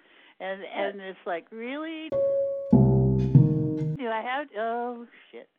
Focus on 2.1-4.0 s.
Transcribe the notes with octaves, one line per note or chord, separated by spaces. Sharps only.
C#5
C2
D#3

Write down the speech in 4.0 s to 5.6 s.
Do I have? Oh shit.